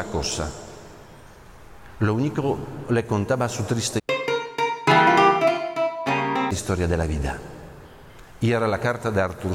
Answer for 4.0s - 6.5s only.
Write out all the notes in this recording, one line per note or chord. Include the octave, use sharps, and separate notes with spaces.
C5
A#4
A#4
E3 G3 A#3 G#4
F4
G4
E4
F4
E4
C#3 G3 A#3 C#4
C4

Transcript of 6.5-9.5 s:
historia de la vida. Y era la carta de Arthur